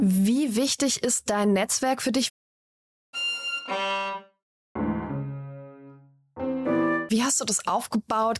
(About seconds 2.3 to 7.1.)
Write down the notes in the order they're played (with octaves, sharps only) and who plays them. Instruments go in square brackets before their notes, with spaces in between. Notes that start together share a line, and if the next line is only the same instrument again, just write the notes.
[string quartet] F6
G3
[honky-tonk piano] D2 G#2 E3
C#3
E2 C4
[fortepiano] E3 B3 [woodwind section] G3 E4 D5